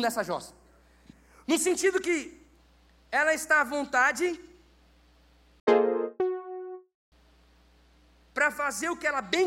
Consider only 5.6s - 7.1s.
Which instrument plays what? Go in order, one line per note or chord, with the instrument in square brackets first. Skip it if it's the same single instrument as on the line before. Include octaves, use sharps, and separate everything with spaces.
[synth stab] A#3 F4 G#4 A4 C5 D#5
F#4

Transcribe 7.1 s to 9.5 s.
para fazer o que ela bem